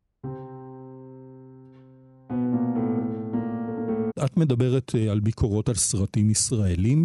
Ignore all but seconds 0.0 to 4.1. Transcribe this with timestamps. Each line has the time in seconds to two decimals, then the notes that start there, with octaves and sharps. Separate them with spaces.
0.24 C3 C4
2.30 B2 B3
2.44 B3
2.52 A#2 A#3
2.75 A2 A3
2.98 A2 A3
3.33 A#2 A#3
3.67 A3
3.78 A#3
3.88 A2 A3